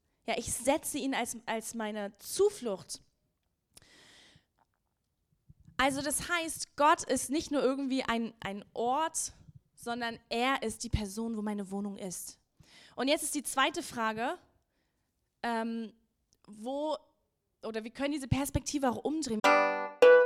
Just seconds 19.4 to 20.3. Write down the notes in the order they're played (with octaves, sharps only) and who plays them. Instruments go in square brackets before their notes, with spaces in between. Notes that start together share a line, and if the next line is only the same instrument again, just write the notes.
[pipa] G3 B3 D4
[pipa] E3 [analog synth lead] B4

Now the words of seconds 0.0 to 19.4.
Ja, ich setze ihn als, als meine Zuflucht. Also das heißt, Gott ist nicht nur irgendwie ein, ein Ort, sondern er ist die Person, wo meine Wohnung ist. Und jetzt ist die zweite Frage, ähm, wo oder wir können diese Perspektive auch umdrehen.